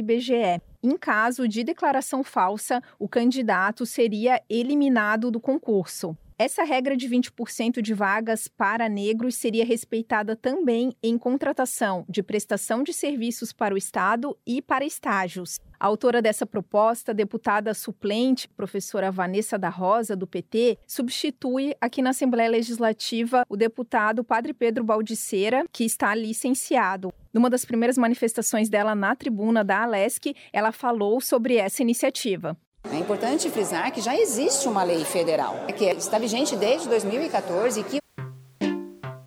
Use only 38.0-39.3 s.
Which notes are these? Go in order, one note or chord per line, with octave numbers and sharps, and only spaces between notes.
C3
G3 D4 F4
C3